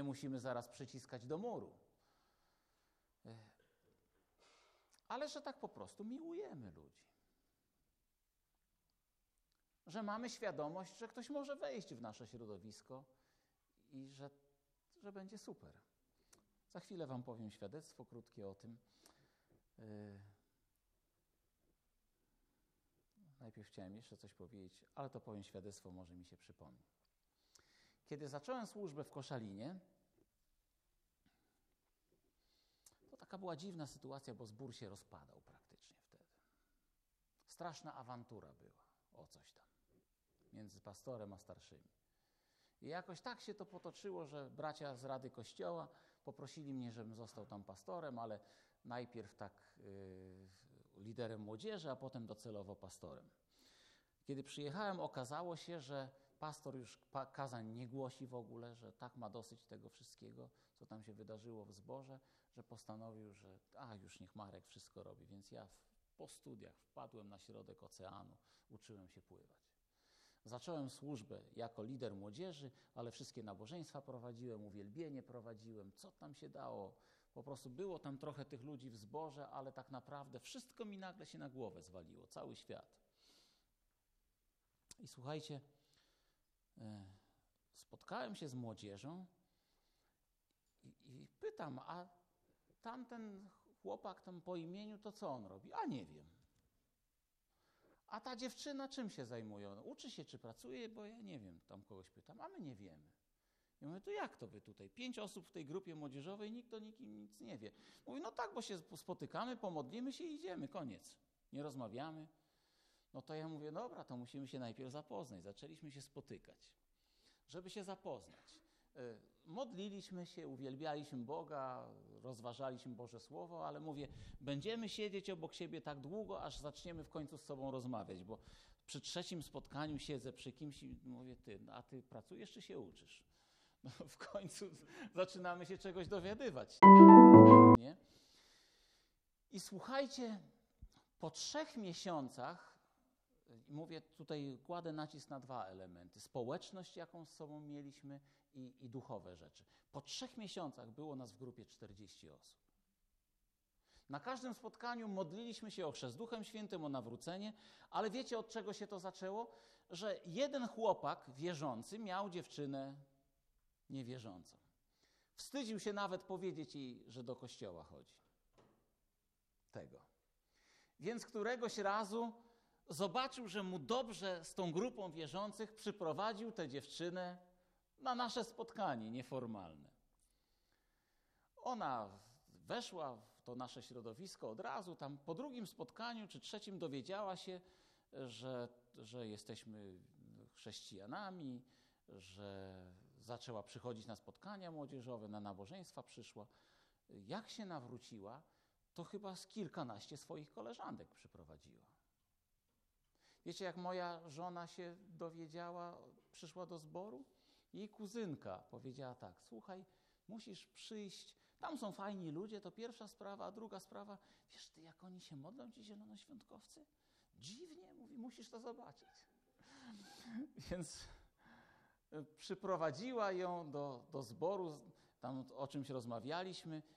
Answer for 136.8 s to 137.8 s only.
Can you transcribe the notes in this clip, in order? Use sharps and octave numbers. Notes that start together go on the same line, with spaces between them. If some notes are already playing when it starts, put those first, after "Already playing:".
G3 B5
E4
A5
B3
A2 B5
B3 C6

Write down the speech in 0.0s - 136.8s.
musimy zaraz przyciskać do muru. Ale że tak po prostu miłujemy ludzi. Że mamy świadomość, że ktoś może wejść w nasze środowisko i że, że będzie super. Za chwilę Wam powiem świadectwo krótkie o tym. Yy. Najpierw chciałem jeszcze coś powiedzieć, ale to powiem świadectwo, może mi się przypomni. Kiedy zacząłem służbę w Koszalinie, to taka była dziwna sytuacja, bo zbór się rozpadał praktycznie wtedy. Straszna awantura była o coś tam między pastorem a starszymi. I jakoś tak się to potoczyło, że bracia z Rady Kościoła poprosili mnie, żebym został tam pastorem, ale najpierw tak yy, liderem młodzieży, a potem docelowo pastorem. Kiedy przyjechałem, okazało się, że pastor już kazań nie głosi w ogóle, że tak ma dosyć tego wszystkiego, co tam się wydarzyło w zborze, że postanowił, że a już niech Marek wszystko robi. Więc ja w, po studiach wpadłem na środek oceanu, uczyłem się pływać. Zacząłem służbę jako lider młodzieży, ale wszystkie nabożeństwa prowadziłem, uwielbienie prowadziłem, co tam się dało. Po prostu było tam trochę tych ludzi w zborze, ale tak naprawdę wszystko mi nagle się na głowę zwaliło, cały świat. I słuchajcie, e, spotkałem się z młodzieżą i, i pytam, a tamten chłopak tam po imieniu, to co on robi? A nie wiem. A ta dziewczyna czym się zajmuje? Uczy się, czy pracuje? Bo ja nie wiem, tam kogoś pytam, a my nie wiemy. I mówię, to jak to wy tutaj? Pięć osób w tej grupie młodzieżowej, nikt o nikim nic nie wie. Mówi, no tak, bo się spotykamy, pomodlimy się i idziemy, koniec. Nie rozmawiamy. No to ja mówię, dobra, to musimy się najpierw zapoznać. Zaczęliśmy się spotykać, żeby się zapoznać. Modliliśmy się, uwielbialiśmy Boga, rozważaliśmy Boże Słowo, ale mówię, będziemy siedzieć obok siebie tak długo, aż zaczniemy w końcu z sobą rozmawiać, bo przy trzecim spotkaniu siedzę przy kimś i mówię, ty, a ty pracujesz czy się uczysz? No, w końcu zaczynamy się czegoś dowiadywać,